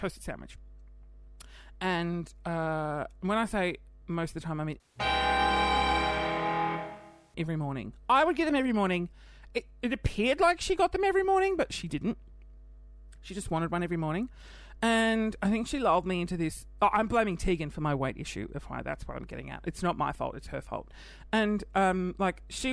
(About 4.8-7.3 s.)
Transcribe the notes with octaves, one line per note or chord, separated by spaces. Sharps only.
C2 E3 G#3 G5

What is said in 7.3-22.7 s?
every morning. I would get them every morning. It, it appeared like she got them every morning, but she didn't. She just wanted one every morning. And I think she lulled me into this. Oh, I'm blaming Tegan for my weight issue. If I, that's what I'm getting at. It's not my fault. It's her fault. And um, like she